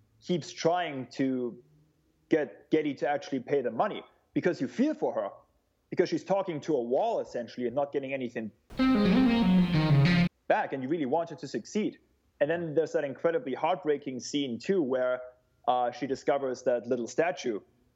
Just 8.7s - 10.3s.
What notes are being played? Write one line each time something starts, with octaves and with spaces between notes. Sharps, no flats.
C4
G#3
F#3
C4
A#3
F#3
F3
D#3
C#3
F3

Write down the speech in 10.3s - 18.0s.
back and you really want her to succeed. And then there's that incredibly heartbreaking scene too where uh, she discovers that little statue